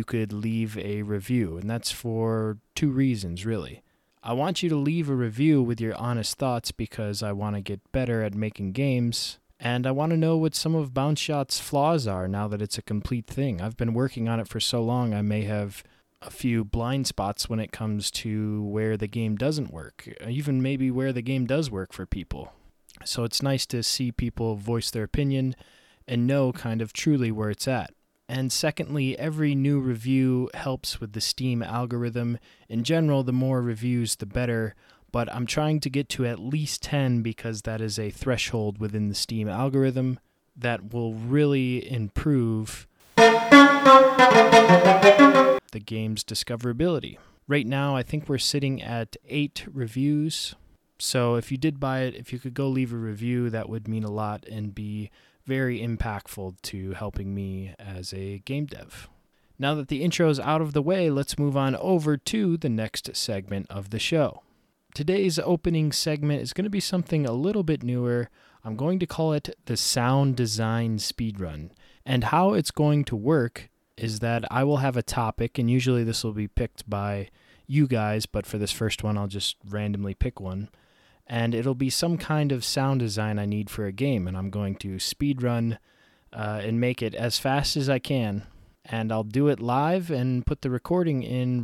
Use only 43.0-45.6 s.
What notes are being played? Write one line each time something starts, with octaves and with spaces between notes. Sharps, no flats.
A3
C#4
C4
B3
G#3
A3
A3
F3
F#3
G3
C#4
C4